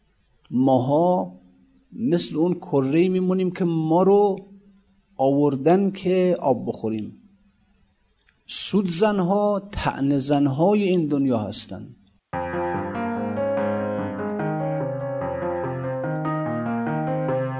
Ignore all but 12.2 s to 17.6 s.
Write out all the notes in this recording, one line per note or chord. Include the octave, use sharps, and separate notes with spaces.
F2
F3
G2
A#3
G#2
C#4
G#2
C4
G2
G#3
D#3
C#4
C3
C#4
F2
F3
C3
C4
D#3
D#4
A#2
A#3
D#3
C4
C3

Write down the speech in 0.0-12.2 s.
ماها مثل اون کره میمونیم که ما رو آوردن که آب بخوریم. سود زنها تعنه زنهای این دنیا هستن.